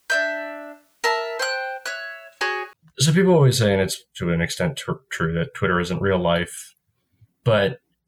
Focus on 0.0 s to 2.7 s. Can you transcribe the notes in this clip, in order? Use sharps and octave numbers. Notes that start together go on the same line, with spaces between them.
D4 E5 G6
A#4 E5 A5
C5 G5 F#6
C#5 E5 F#6
F#4 G#4 C#5 G#5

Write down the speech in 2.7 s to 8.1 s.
So people always say, and it's to an extent t- true, that Twitter isn't real life, but